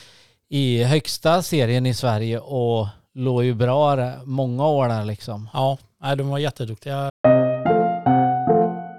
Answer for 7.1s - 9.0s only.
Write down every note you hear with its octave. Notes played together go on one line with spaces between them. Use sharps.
C3 D#5
F3 A3 F5
C3 F#5
F3 A3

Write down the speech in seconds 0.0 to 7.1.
i högsta serien i Sverige och låg ju bra många år där liksom. Ja, nej, de var jätteduktiga.